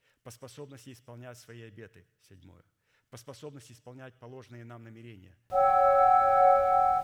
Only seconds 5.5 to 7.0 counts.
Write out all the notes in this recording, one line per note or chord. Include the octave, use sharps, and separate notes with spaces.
C#5 F#5 G5 E6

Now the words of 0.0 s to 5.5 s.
По способности исполнять свои обеты. Седьмое. По способности исполнять положенные нам намерения.